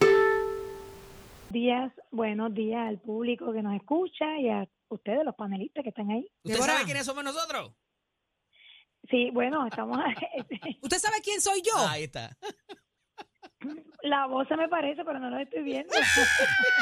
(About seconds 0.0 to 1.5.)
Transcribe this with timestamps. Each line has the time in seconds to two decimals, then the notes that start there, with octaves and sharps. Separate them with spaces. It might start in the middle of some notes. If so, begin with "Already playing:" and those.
0.01 G4 A4